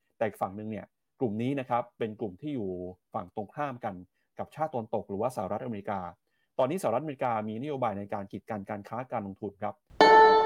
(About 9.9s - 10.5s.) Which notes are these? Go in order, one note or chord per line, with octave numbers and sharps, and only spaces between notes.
A4